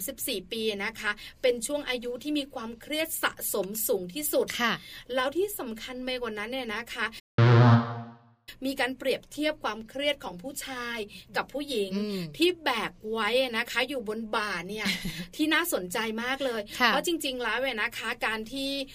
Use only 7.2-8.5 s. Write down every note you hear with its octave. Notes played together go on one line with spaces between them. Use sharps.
A#2
B2
A#2
B2
A#2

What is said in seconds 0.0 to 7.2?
34 ปีนะคะ เป็นช่วงอายุที่มีความเครียดสะสมสูงที่สุดค่ะแล้วที่สำคัญไปกว่านั้นเนี่ยนะคะ